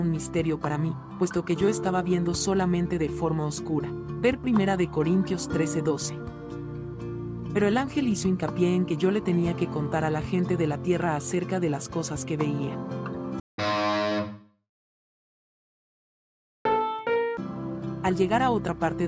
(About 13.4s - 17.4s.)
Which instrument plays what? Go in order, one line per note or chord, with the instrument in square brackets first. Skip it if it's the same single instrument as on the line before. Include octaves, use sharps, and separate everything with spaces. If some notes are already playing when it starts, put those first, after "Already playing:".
[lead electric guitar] G#2
[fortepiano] A4
A#4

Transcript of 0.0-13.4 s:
un misterio para mí, puesto que yo estaba viendo solamente de forma oscura. Ver primera de Corintios 13:12. Pero el ángel hizo hincapié en que yo le tenía que contar a la gente de la tierra acerca de las cosas que veía.